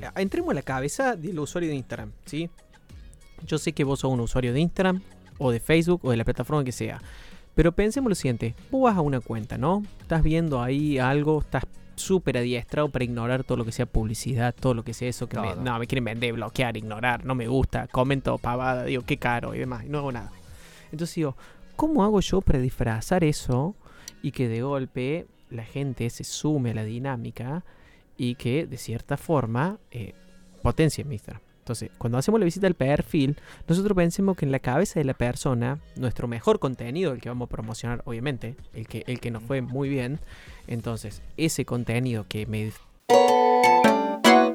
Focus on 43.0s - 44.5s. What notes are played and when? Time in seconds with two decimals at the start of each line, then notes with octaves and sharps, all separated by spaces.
43.10 B3 A#4 C#5
43.28 A4
43.64 F2 A5 C#7
43.84 G3 A3 C#4 D4 G5
44.24 A#3 B3 E4 F#4 C#5 F#5 C6